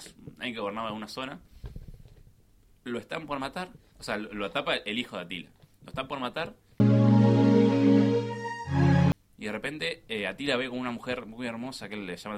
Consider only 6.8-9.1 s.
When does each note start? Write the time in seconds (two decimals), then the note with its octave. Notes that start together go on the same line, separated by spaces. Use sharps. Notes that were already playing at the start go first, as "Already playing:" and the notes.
Already playing: A#2 G#3 C#4
7.06 A#4
7.84 A#4
8.24 A#5
8.63 F2 C#3 F3 C#4 G#5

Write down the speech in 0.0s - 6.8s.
alguien que gobernaba una zona lo están por matar, o sea, lo, atapa el hijo de Atila. Lo están por matar